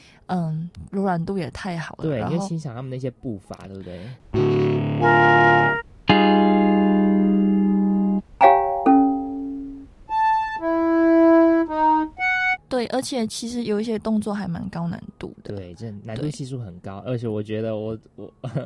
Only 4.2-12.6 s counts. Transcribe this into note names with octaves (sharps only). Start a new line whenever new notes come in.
A2 D3 F#4
F4 A#4 G#5
G3 D#4 F4 G#4
G4 C#5 F5 G5 G#5 A#5
C#4 A4
A5
E4
D#4
F#5